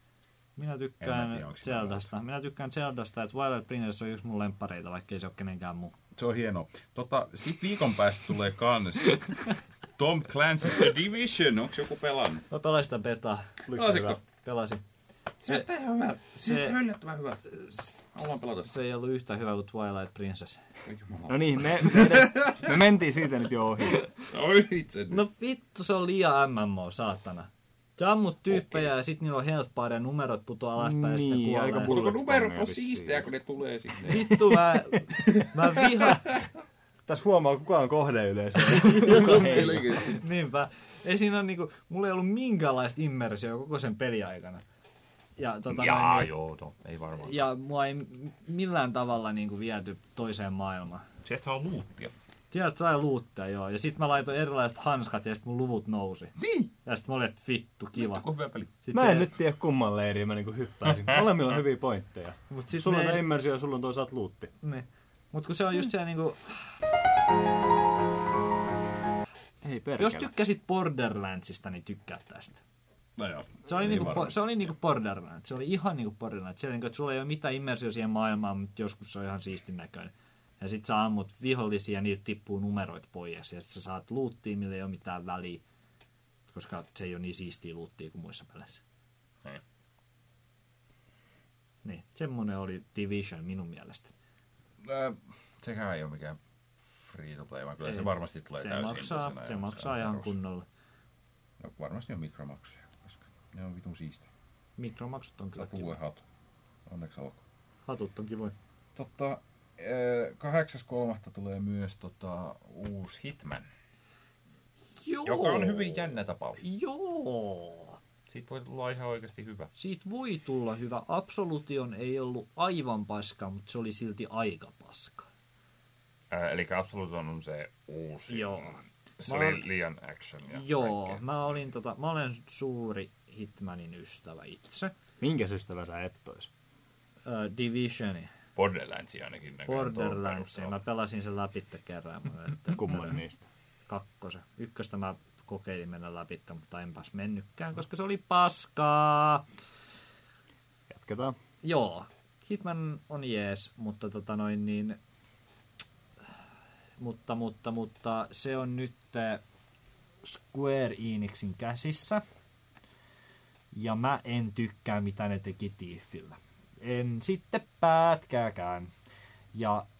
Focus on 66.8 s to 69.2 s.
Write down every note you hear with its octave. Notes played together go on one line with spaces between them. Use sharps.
D#5
F5
F#5
G#5
G#2 F3 G#3 A#5
G#5
G#2 F3 G#3 B5
A#5
G#5
A#5
G#2 F3 G#3
B5
G#2 F3 G#3 C#6
A#5
G#2 F3 G#3
F3 G#3 G#5